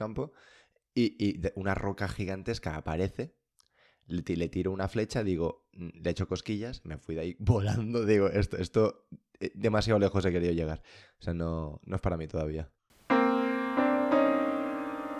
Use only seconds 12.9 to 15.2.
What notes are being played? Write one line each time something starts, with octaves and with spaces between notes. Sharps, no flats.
A#3 C4
C4 D4
C#4 D#4